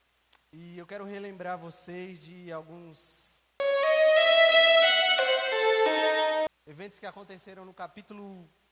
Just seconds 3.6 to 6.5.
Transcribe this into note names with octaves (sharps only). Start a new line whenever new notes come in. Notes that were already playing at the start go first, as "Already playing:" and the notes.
Already playing: C#5
D#5
E5
E5
F#5
C5
A4
D#4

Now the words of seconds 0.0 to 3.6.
e eu quero relembrar vocês de alguns